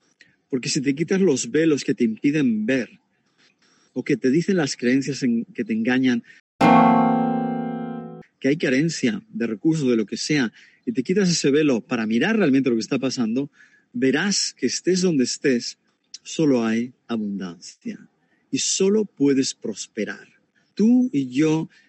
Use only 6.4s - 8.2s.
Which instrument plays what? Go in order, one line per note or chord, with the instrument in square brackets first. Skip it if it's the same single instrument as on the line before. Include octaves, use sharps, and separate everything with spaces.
[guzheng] E3 F#3 A3 [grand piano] A#3 C4 F5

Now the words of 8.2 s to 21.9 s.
que hay carencia de recursos, de lo que sea, y te quitas ese velo para mirar realmente lo que está pasando, verás que estés donde estés, solo hay abundancia y solo puedes prosperar. Tú y yo